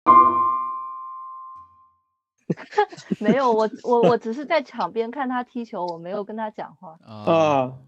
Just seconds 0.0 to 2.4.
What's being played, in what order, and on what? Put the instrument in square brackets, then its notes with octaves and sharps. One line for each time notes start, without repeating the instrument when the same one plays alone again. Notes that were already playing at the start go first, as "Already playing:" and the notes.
[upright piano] C6 D6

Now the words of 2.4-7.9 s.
没有，我我我 只是在场边看他踢球，我没有跟他讲话啊。